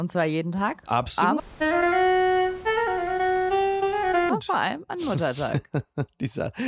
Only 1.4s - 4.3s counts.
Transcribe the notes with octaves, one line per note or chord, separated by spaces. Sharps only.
D#4
F4
F4
F#4
A4
A#4
F#4
F4
F#4
F#4
G4
G4
G#4
F#4
F4